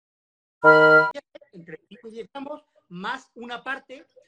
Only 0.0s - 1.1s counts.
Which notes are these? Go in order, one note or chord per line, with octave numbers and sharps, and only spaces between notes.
D#3 B5 F6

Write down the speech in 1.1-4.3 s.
entre 5 y 10 gramos, más una parte